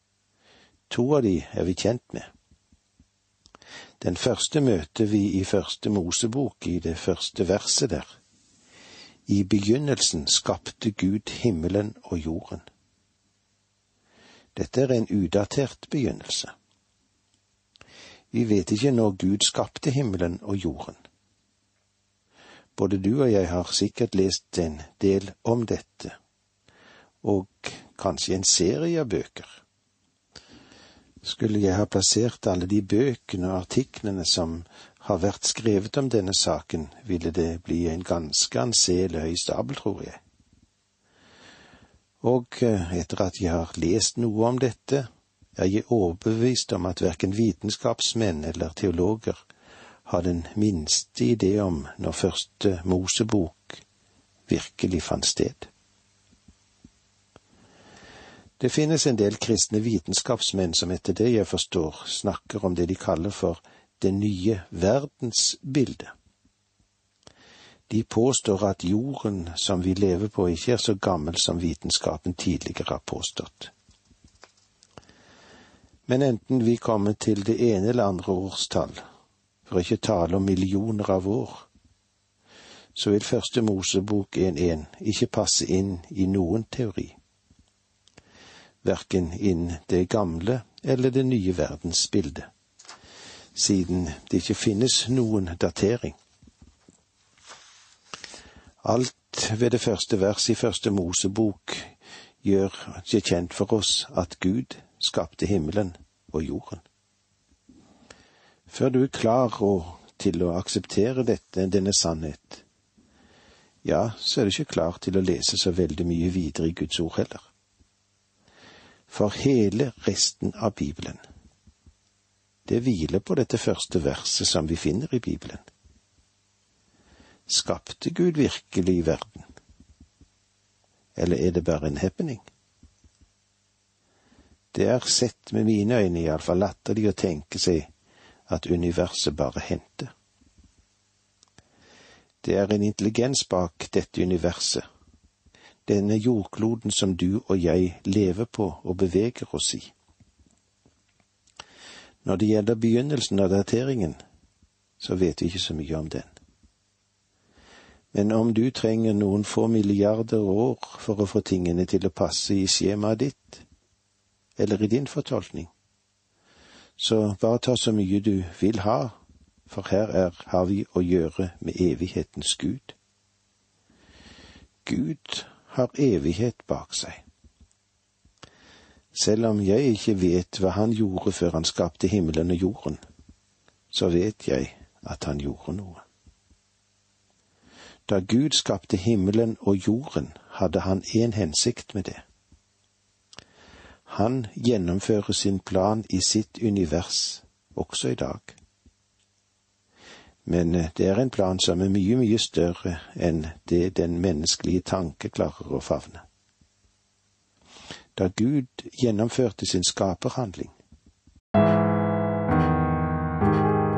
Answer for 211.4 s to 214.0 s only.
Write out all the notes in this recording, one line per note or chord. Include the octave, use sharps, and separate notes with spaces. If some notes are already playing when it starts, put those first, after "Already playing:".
G#2 E3 E5
E2 D#3
G#2 D#3 G4
G#4